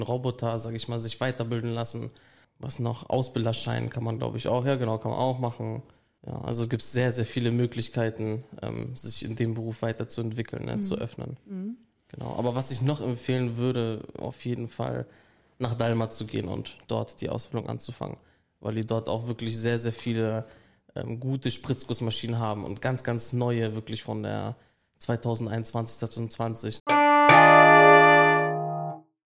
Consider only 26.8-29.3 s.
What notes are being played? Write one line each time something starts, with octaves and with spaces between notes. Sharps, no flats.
D4 D5
D#3 F4 G#4 D5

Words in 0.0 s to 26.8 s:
Roboter, sag ich mal, sich weiterbilden lassen. Was noch? Ausbilderschein kann man, glaube ich, auch. Ja, genau, kann man auch machen. Ja, also es gibt sehr, sehr viele Möglichkeiten, ähm, sich in dem Beruf weiterzuentwickeln, ne, mhm. zu öffnen. Mhm. Genau. Aber was ich noch empfehlen würde, auf jeden Fall nach Dalma zu gehen und dort die Ausbildung anzufangen, weil die dort auch wirklich sehr, sehr viele ähm, gute Spritzgussmaschinen haben und ganz, ganz neue, wirklich von der 2021, 2020,